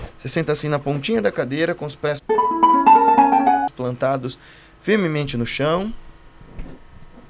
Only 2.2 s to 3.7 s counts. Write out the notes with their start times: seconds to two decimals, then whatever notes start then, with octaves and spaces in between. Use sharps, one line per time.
2.29 A4
2.38 B5
2.51 E4
2.63 B5
2.73 C#4
2.86 A5 B5
2.95 A#4
3.08 A5
3.17 C#4 G#5 A#5
3.32 G5 A5
3.39 C#4
3.47 F#5 G#5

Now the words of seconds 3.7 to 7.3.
plantados firmemente no chão.